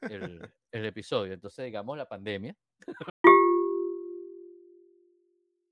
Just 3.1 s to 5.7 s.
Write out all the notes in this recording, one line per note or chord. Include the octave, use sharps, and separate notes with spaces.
F4 G4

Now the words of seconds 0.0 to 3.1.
el, episodio. Entonces, digamos, la pandemia.